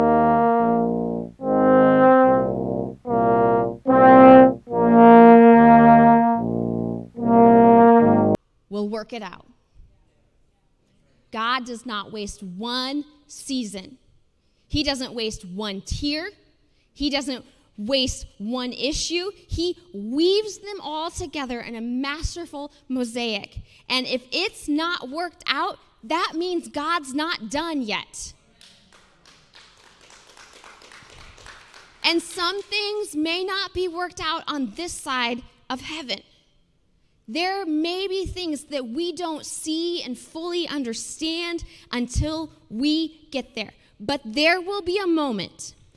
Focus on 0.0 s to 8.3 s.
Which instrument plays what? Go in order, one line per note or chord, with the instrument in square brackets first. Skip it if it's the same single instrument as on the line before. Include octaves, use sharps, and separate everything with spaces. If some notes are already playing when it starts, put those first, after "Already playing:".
Already playing: [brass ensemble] D#2 D#3 A#3
A#1 A#2
G#1 G#2 D#3 C4
C2 A#2
C2 A#2 A#3
C2 A#2 C4
A#1 A#2 A#3
D#2 D#3
A#1 A#2
C2 A#2 A#3
G#1 G#2 D#3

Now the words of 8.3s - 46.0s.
will work it out. God does not waste one season he doesn't waste one tear. He doesn't waste one issue. He weaves them all together in a masterful mosaic. And if it's not worked out, that means God's not done yet. And some things may not be worked out on this side of heaven. There may be things that we don't see and fully understand until we get there. But there will be a moment